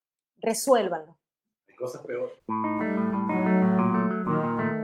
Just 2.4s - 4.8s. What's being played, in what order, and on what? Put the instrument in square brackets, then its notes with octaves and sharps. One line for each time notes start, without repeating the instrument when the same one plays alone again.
[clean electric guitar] A2
D#4
[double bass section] G3 [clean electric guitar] A3
[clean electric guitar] A2
A2
[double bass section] F#3 [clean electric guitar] D#4
[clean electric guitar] A3
A2
A#2
A3
F#3
[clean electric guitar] A#2 [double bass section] D#3
[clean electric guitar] A#2
A3